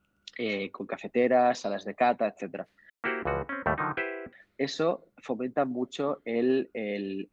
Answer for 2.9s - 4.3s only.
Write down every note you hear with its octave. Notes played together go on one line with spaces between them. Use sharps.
A#3 E4 F#4 G4 C5 F#5
C#2 E3 F3 F#4
C4 C#4
D#2 A2 G3 A3
D3 D#3 F3 F#3 D#4
E4 G4 B4 C5 E5 F#5